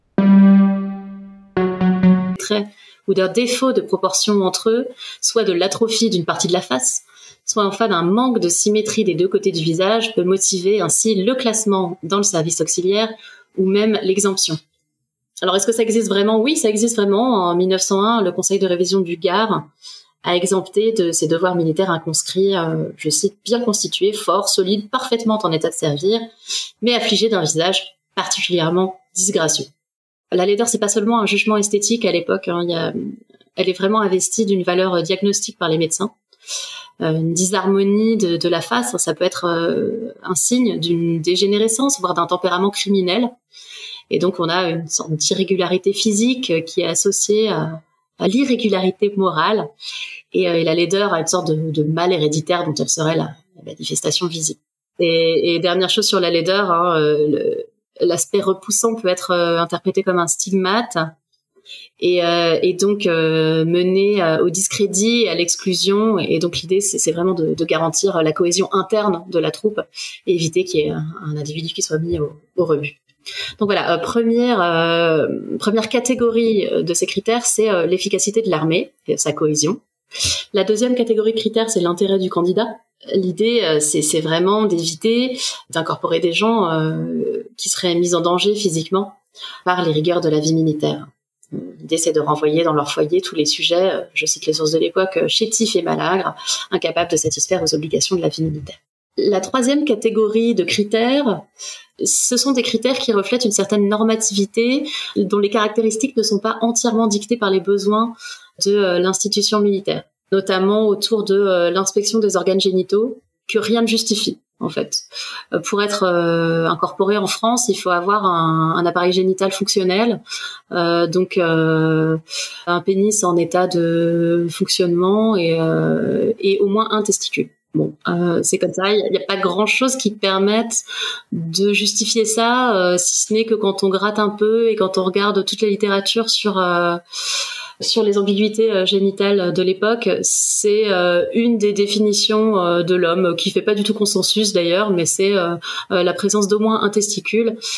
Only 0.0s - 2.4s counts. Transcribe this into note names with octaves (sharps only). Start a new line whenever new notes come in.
G3
F#3
F#3
F#3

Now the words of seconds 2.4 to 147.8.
traits ou d'un défaut de proportion entre eux, soit de l'atrophie d'une partie de la face, soit enfin d'un manque de symétrie des deux côtés du visage peut motiver ainsi le classement dans le service auxiliaire ou même l'exemption. Alors est-ce que ça existe vraiment? Oui, ça existe vraiment. En 1901, le Conseil de révision du Gard a exempté de ses devoirs militaires inconscrits, euh, je cite, bien constitués, forts, solides, parfaitement en état de servir, mais affligés d'un visage particulièrement disgracieux. La laideur, c'est pas seulement un jugement esthétique à l'époque. Hein, elle est vraiment investie d'une valeur diagnostique par les médecins. Euh, une disharmonie de, la face, ça peut être euh, un signe d'une dégénérescence, voire d'un tempérament criminel. Et donc, on a une sorte d'irrégularité physique qui est associée à, l'irrégularité morale et, la laideur à une sorte de, mal héréditaire dont elle serait la, manifestation visible. Et, dernière chose sur la laideur, hein, euh, l'aspect repoussant peut être interprété comme un stigmate et, euh, et donc euh, mener euh, au discrédit et à l'exclusion. Et donc l'idée, c'est vraiment de, de, garantir la cohésion interne de la troupe et éviter qu'il y ait un, individu qui soit mis au, au rebut. Donc voilà, première première catégorie de ces critères, c'est l'efficacité de l'armée et sa cohésion. La deuxième catégorie de critères, c'est l'intérêt du candidat. L'idée, c'est vraiment d'éviter d'incorporer des gens qui seraient mis en danger physiquement par les rigueurs de la vie militaire. L'idée, c'est de renvoyer dans leur foyer tous les sujets, euh, je cite les sources de l'époque, euh, chétifs et malagres, incapables de satisfaire aux obligations de la vie militaire. La troisième catégorie de critères, ce sont des critères qui reflètent une certaine normativité dont les caractéristiques ne sont pas entièrement dictées par les besoins de euh, l'institution militaire, notamment autour de l'inspection des organes génitaux, que rien ne justifie en fait. Euh, pour être euh, incorporé en France, il faut avoir un, appareil génital fonctionnel, euh, donc euh, un pénis en état de fonctionnement et, et au moins un testicule. Bon, c'est comme ça. Il n'y a, pas grand-chose qui permette de justifier ça, si ce n'est que quand on gratte un peu et quand on regarde toute la littérature sur sur les ambiguïtés euh, génitales de l'époque, c'est euh, une des définitions euh, de l'homme qui fait pas du tout consensus d'ailleurs, mais c'est la présence d'au moins un testicule